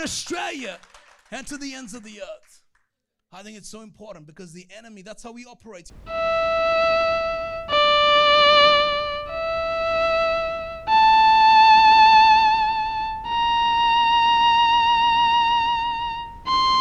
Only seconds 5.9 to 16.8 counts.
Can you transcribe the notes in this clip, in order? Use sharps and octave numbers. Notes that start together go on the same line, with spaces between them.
E5
D5
E5
A5
A#5
C6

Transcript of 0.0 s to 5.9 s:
Australia, and to the ends of the earth. I think it's so important because the enemy, that's how he operates.